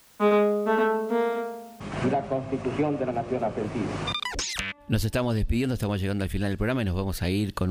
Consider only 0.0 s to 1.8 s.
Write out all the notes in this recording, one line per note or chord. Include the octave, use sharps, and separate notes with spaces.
G#3
A3
A#3